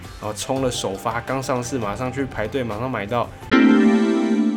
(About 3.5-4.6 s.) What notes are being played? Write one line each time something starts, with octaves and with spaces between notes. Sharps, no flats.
A3 A#3 C4 D4 E4 G4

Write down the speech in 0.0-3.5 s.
然后充了首发，刚上市马上去排队，马上买到。